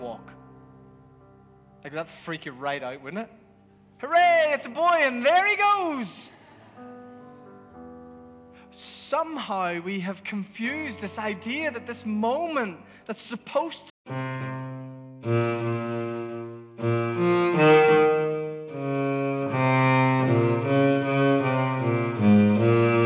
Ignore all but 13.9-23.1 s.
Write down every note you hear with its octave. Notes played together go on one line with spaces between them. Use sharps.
C3
A#2
A#2
A#2
F3
D#3
C#3
C3
A#2
C#3
C#3
C3
A#2
G#2
A#2